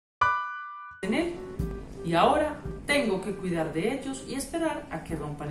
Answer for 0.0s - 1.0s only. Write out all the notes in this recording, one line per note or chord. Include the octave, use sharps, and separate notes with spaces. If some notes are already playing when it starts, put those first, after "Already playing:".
B5 D6 F#6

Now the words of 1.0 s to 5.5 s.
en él y ahora tengo que cuidar de ellos y esperar a que rompan